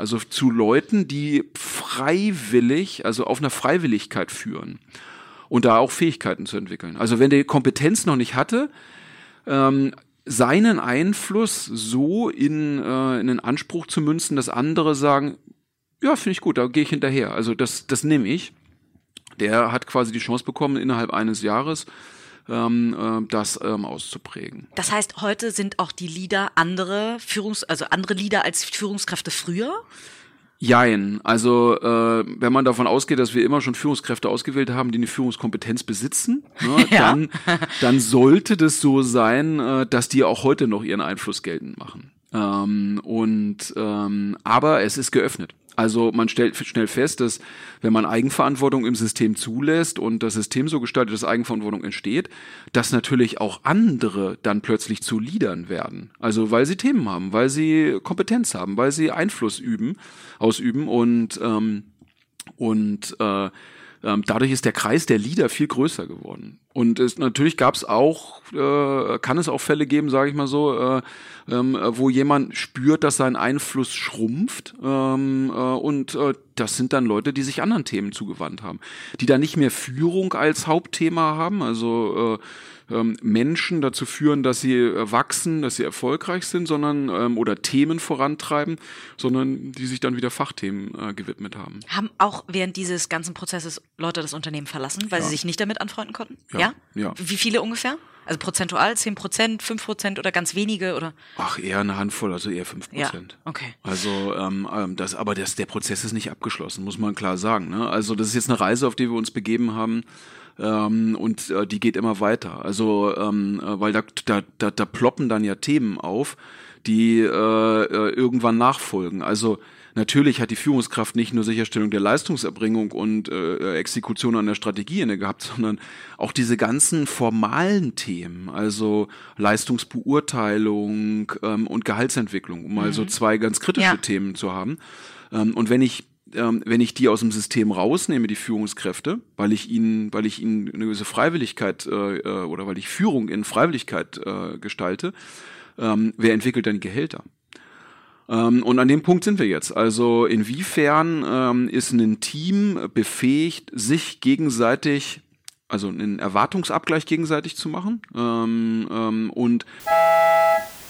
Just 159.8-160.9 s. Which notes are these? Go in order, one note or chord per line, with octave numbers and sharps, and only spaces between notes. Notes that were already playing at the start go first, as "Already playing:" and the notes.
E5 G#5